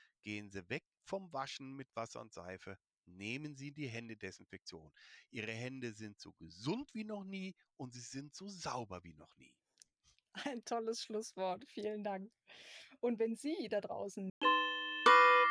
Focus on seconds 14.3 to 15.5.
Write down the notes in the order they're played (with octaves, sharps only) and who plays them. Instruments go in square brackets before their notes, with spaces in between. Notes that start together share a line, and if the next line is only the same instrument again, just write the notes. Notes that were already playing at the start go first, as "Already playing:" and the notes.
[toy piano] D#4 B4 C6 [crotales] A6 E7 G7
[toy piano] E4 C#6 [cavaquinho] B4 [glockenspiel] D6 [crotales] F6 A#6 C7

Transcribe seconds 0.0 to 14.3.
gehen Sie weg vom Waschen mit Wasser und Seife, nehmen Sie die Händedesinfektion. Ihre Hände sind so gesund wie noch nie und sie sind so sauber wie noch nie. Ein tolles Schlusswort. Vielen Dank. Und wenn Sie da draußen